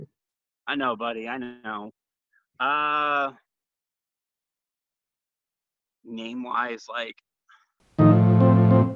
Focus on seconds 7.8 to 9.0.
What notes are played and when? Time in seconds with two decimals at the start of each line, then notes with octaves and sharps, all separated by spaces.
7.99 A2 D#3 F3 D#4
8.40 C4
8.71 C4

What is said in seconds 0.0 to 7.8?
I know, buddy. I know. Uh, name wise, like,